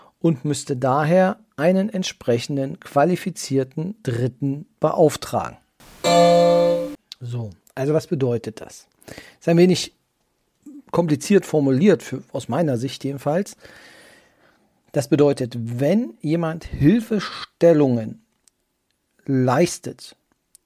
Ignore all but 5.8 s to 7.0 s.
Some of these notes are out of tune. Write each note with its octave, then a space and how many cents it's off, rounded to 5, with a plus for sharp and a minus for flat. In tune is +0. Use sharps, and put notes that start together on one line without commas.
F3 -25 D4 +0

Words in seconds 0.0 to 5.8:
und müsste daher einen entsprechenden qualifizierten Dritten beauftragen.